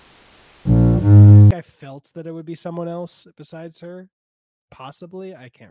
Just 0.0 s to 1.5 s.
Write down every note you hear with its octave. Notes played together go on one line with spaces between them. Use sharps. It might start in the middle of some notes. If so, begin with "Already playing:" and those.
A#1
G#2